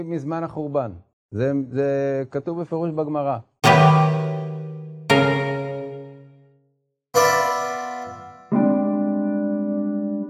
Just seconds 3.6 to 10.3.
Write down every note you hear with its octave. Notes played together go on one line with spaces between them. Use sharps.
D#3 F#3 E4 G4 B4
C#3 A#4
B3 F4 B4 D5 E5
G3 G#3 C4 D4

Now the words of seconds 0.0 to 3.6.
מזמן החורבן, זה, זה כתוב בפירוש בגמרא.